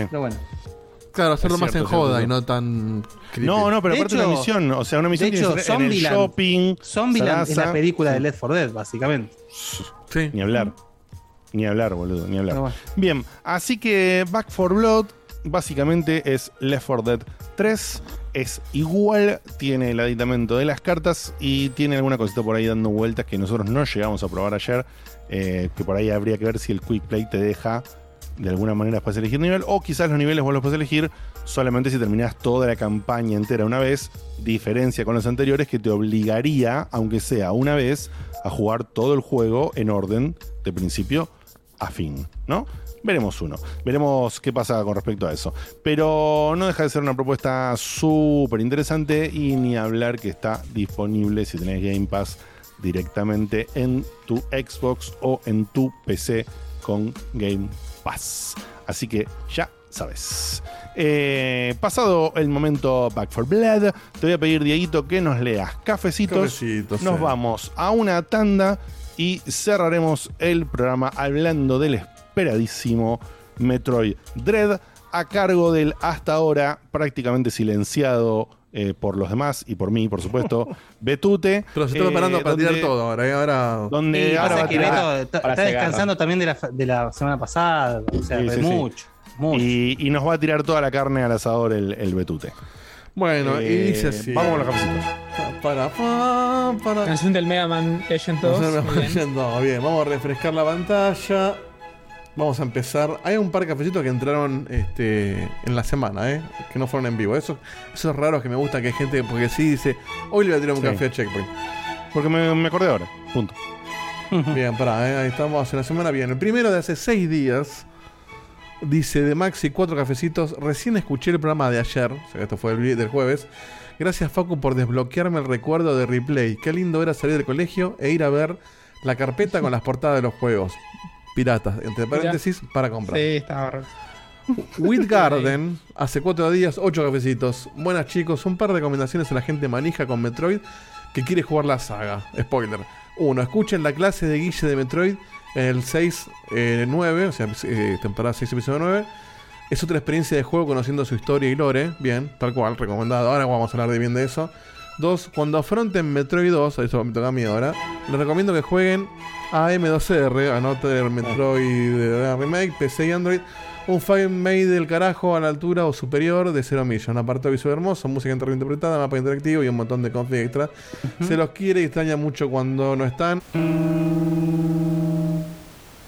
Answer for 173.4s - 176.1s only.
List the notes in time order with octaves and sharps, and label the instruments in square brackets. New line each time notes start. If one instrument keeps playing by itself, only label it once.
[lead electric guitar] E3 D#4